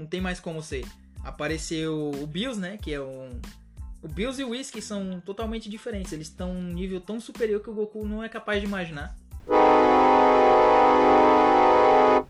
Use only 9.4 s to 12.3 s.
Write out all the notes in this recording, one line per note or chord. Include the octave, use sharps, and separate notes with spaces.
C4 D#4 F#4 G#4 A4 B4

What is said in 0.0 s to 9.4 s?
Não tem mais como ser. Apareceu o Bills, né? Que é um. O Bills e o Whis, que são totalmente diferentes. Eles estão num nível tão superior que o Goku não é capaz de imaginar.